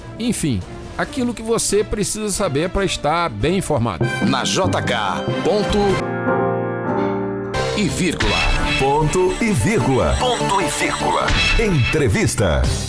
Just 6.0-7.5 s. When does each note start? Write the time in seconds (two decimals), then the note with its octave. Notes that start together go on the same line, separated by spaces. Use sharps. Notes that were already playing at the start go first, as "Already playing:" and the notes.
Already playing: A#2 F3 C4 G4 A#4
6.26 A#2 F3 C4 G4 A#4
6.85 A#1 A#2 G3 D4